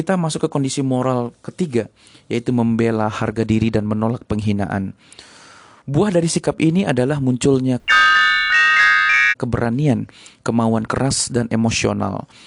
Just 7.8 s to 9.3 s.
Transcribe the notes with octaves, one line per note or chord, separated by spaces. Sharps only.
D#6 F#6 G6 A6 C#7 F7
A6
F#6 A#6 E7
G6 G#6 A#6 C7
C#7 D7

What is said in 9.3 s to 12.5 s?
keberanian, kemauan keras, dan emosional.